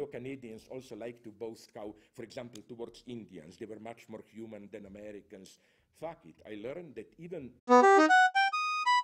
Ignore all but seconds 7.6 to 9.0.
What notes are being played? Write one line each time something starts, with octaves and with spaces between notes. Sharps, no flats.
B3
G4
D#4
F#5
G5
D#6
B5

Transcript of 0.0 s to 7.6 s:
know, Canadians also like to boast how, for example, towards Indians, they were much more human than Americans. Fuck it. I learned that even